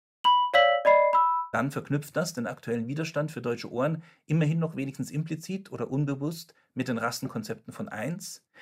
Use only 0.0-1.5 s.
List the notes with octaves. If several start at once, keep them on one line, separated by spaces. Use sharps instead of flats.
B5 F#7
C#5 D5 F5 E6 B6 F#7
D5 D#5 B5 C7
B5 E6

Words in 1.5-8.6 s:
dann verknüpft das den aktuellen Widerstand für deutsche Ohren immerhin noch wenigstens implizit oder unbewusst mit den Rassenkonzepten von 1.